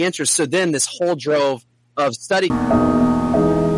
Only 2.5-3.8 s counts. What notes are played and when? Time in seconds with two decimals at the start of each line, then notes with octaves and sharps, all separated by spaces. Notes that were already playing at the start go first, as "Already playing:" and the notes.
Already playing: E2 B2 A#3 D#4
2.71 E2 B2 A#3 D#4
3.34 E3 G#3 D#4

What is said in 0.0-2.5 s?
interest. So then this whole drove of study